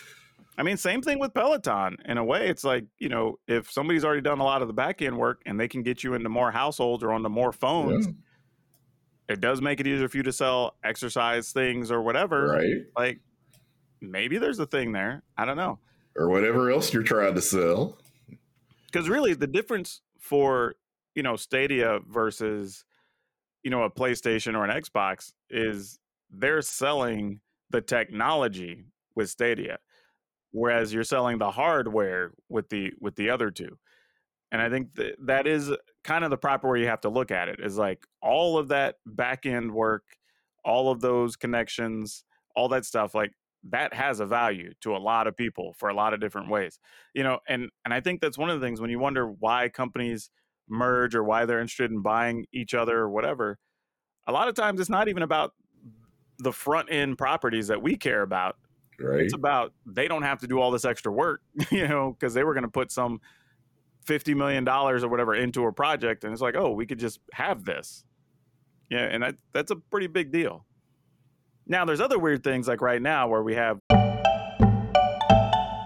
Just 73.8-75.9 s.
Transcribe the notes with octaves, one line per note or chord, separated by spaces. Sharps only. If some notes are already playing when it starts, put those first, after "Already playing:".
A1 A2 G3 D5 F#5
E5 G5
A1 A2 G3
D5 F#5
A5
A1 A2 G3 E5 G5
F#5 A5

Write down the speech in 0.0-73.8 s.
I mean, same thing with Peloton. In a way, it's like, you know, if somebody's already done a lot of the back end work and they can get you into more households or onto more phones, Yeah. it does make it easier for you to sell exercise things or whatever. Right. Like, maybe there's a thing there. I don't know. Or whatever else you're trying to sell. Because really, the difference for, you know, Stadia versus, you know, a PlayStation or an Xbox is they're selling the technology with Stadia, whereas you're selling the hardware with the with the other two. And I think that that is kind of the proper way you have to look at it is like all of that back end work, all of those connections, all that stuff, like that has a value to a lot of people for a lot of different ways. You know, and and I think that's one of the things when you wonder why companies merge or why they're interested in buying each other or whatever. A lot of times it's not even about the front end properties that we care about Right. it's about they don't have to do all this extra work, you know, because they were going to put some fifty million dollars or whatever into a project, and it's like, oh, we could just have this, yeah, and that that's a pretty big deal. Now, there's other weird things like right now where we have